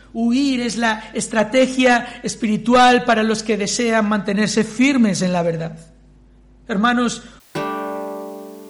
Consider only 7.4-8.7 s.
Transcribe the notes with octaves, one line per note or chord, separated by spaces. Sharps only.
G3 A3 D4 G4